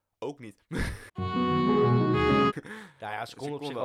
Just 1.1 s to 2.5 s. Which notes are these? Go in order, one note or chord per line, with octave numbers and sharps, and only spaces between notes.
F#2 F#4
F#3 B3
D#3
G#3 B3 G#4
B2
F#3 D#4
D#2 G#4
C#3 G#3 C#4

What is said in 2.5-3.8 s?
Nou ja, ze Ze kon, op kon zich wel.